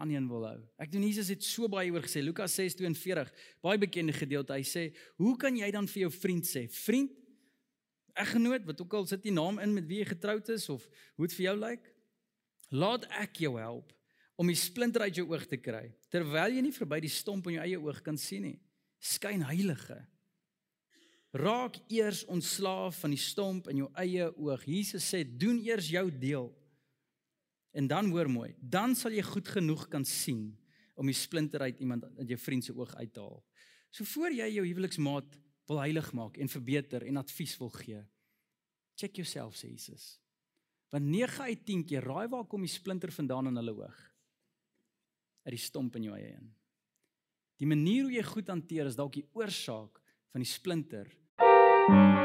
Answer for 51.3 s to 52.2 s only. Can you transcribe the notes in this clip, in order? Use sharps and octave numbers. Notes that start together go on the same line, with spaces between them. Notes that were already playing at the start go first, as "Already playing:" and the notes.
G4 A#4 B4 F5 A#5
G2 G3 C#4 D4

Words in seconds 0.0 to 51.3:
ander een wil hou. Ek doen Jesus het so baie oor gesê. Lukas 6:42, baie bekende gedeelte. Hy sê, "Hoe kan jy dan vir jou vriend sê, vriend, eggenoot, wat ook al sit die naam in met wie jy getroud is of hoe dit vir jou lyk, laat ek jou help om die splinter uit jou oog te kry, terwyl jy nie verby die stomp in jou eie oog kan sien nie. Skyn heilige." Raak eers ontslaaf van die stomp in jou eie oog. Jesus sê, doen eers jou deel En dan hoor mooi, dan sal jy goed genoeg kan sien om die splinter uit iemand uit jou vriend se oog uit te haal. So voor jy jou huweliksmaat wil heilig maak en verbeter en advies wil gee, check yourself sê Jesus. Want 9 uit 10 keer raai waar kom die splinter vandaan in hulle oog? Uit die stomp in jou eie een. Die manier hoe jy goed hanteer is dalk die oorsaak van die splinter